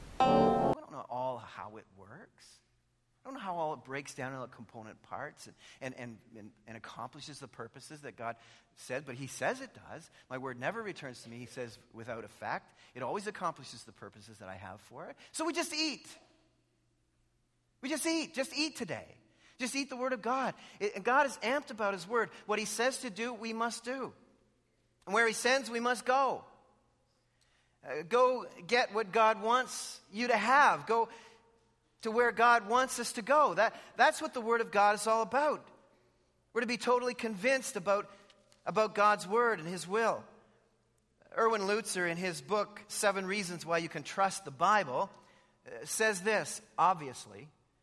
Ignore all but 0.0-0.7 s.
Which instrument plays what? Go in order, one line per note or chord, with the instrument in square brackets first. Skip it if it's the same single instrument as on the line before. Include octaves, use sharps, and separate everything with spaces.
[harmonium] D#2 D3 F#3 A#3 [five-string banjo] C4
[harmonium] C#3 F3 A3 C#4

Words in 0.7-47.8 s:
We don't know all how it works. Don't know how all it breaks down into component parts and, and, and, and, and accomplishes the purposes that God said, but He says it does. My word never returns to me, He says, without effect. It always accomplishes the purposes that I have for it. So we just eat. We just eat. Just eat today. Just eat the Word of God. It, and God is amped about His Word. What He says to do, we must do. And where He sends, we must go. Uh, go get what God wants you to have. Go to where God wants us to go. That, that's what the Word of God is all about. We're to be totally convinced about, about God's Word and His will. Erwin Lutzer, in his book, Seven Reasons Why You Can Trust the Bible, uh, says this obviously,